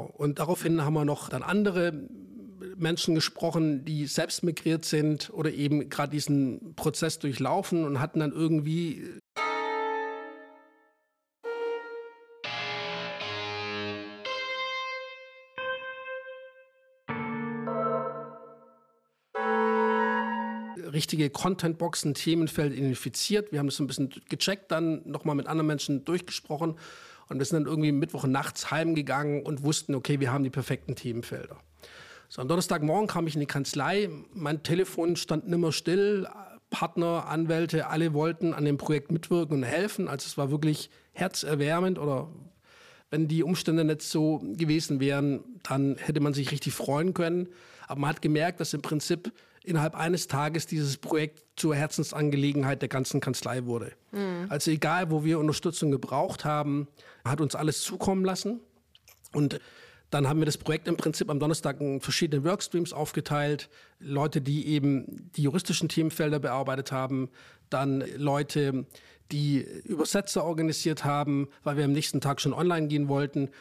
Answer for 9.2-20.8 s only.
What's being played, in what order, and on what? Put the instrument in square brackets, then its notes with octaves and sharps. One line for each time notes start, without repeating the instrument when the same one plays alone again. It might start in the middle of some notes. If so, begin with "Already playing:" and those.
[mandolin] C#4 D#4 A4 D#5
[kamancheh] A#4
[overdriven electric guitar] D4 G#4
D#4 G#4
C5
[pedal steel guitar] C5
[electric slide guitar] D3 A#3 A4
[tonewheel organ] A#4 C5 E5
[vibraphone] A3 G5 [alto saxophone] A4 [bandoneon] B4 C#5 [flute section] A#5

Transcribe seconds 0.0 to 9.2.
Und daraufhin haben wir noch dann andere Menschen gesprochen, die selbst migriert sind oder eben gerade diesen Prozess durchlaufen und hatten dann irgendwie